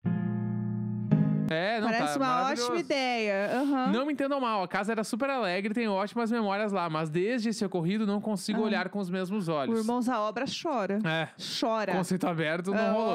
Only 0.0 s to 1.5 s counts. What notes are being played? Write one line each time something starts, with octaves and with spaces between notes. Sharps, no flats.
A#2 F3 G#3
D#3 G#3 C4